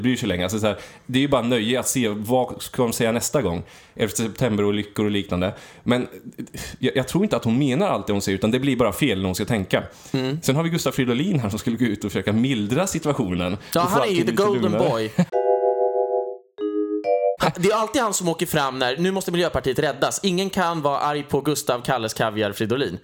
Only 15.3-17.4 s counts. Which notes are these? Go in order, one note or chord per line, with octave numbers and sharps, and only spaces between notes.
F#4 G4 B4 D#5 F5 G#5
D#4 G#4
B4 D5 F5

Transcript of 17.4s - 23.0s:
Det är alltid han som åker fram när, nu måste Miljöpartiet räddas. Ingen kan vara arg på Gustav Kalles Kaviar Fridolin.